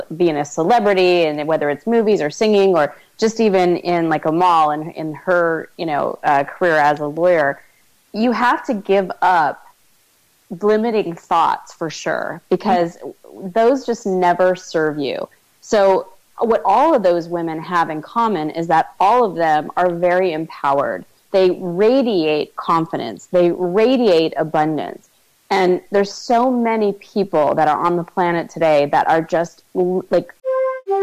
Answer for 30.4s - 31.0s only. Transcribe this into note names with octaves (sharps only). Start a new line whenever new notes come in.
C5
G4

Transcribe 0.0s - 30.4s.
being a celebrity and whether it's movies or singing or just even in like Amal and in her you know uh, career as a lawyer you have to give up limiting thoughts for sure because those just never serve you. So what all of those women have in common is that all of them are very empowered. They radiate confidence. They radiate abundance. And there's so many people that are on the planet today that are just like